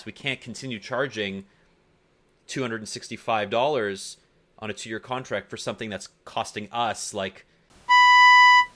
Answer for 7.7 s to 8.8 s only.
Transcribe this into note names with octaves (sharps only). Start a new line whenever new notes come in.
B5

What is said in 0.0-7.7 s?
We can't continue charging $265 on a two-year contract for something that's costing us like